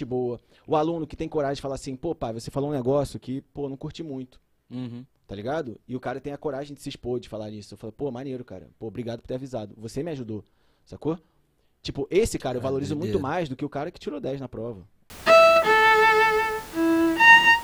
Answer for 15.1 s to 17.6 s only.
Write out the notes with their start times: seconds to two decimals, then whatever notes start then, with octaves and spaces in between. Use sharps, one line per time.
15.27 E5
15.65 A4
16.74 E4
17.19 A#5